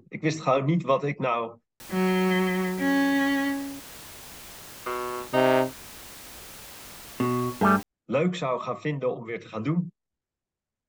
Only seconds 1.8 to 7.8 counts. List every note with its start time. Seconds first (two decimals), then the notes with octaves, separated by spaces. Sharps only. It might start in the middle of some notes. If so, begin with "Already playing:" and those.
1.91 F#3
2.79 C#4
4.86 B2
5.33 C3 D#4
7.20 B2
7.61 G2 G3 A3 G#4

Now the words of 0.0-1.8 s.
Ik wist gewoon niet wat ik nou